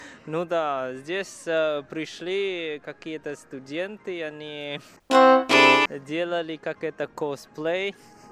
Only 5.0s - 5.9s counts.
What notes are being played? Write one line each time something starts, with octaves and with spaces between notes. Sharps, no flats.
C4 E4 F#5 C#6
C3 D4 E4 G#4 A4 B5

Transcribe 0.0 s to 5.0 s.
Ну да, здесь э, пришли какие-то студенты, они